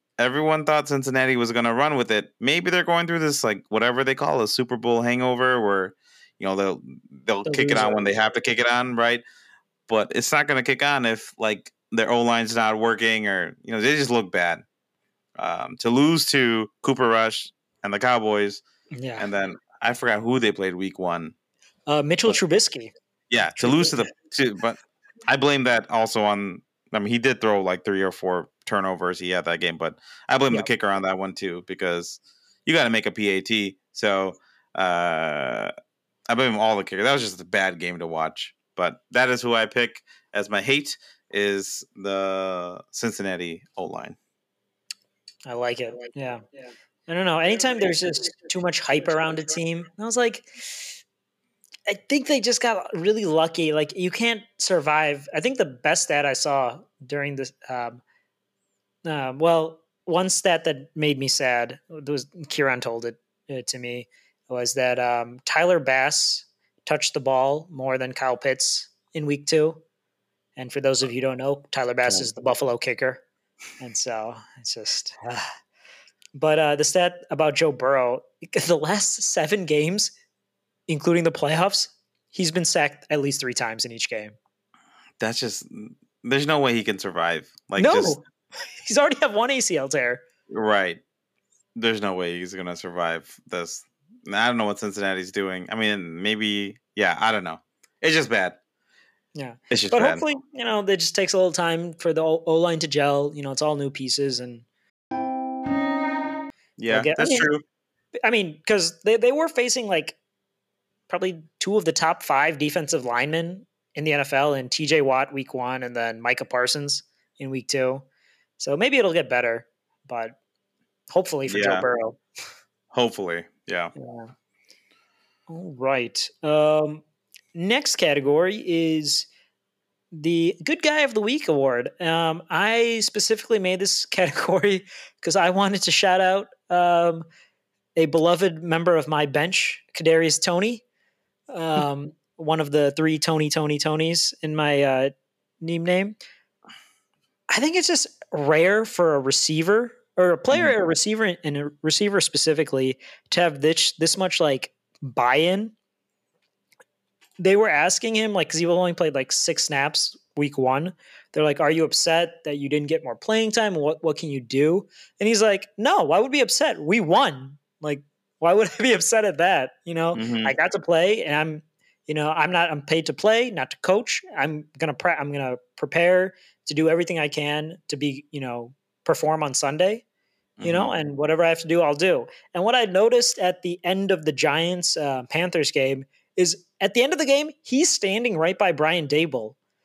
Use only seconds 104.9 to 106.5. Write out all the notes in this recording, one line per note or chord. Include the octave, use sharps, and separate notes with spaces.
C4 E4 G5
C#4 D#4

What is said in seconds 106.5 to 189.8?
yeah, get, that's I mean, true. I mean, because they they were facing like probably two of the top five defensive linemen in the NFL, in T.J. Watt week one, and then Micah Parsons in week two. So maybe it'll get better, but hopefully for Yeah. Joe Burrow. Hopefully, yeah. Yeah. All right. Um, next category is the Good Guy of the Week award. Um, I specifically made this category because I wanted to shout out um, a beloved member of my bench, Kadarius Toney, um, one of the three Tony, Tony, Tonys in my uh, name name. I think it's just rare for a receiver or a player, or a receiver, and a receiver specifically to have this this much like buy-in. They were asking him like because he only played like six snaps week one. They're like, "Are you upset that you didn't get more playing time? What what can you do?" And he's like, "No, why would be upset? We won. Like, why would I be upset at that? You know, Mhm. I got to play, and I'm, you know, I'm not. I'm paid to play, not to coach. I'm gonna pre- I'm gonna prepare to do everything I can to be, you know, perform on Sunday." you know, Mhm. and whatever I have to do, I'll do. And what I noticed at the end of the Giants uh, Panthers game is at the end of the game, he's standing right by Brian Daboll.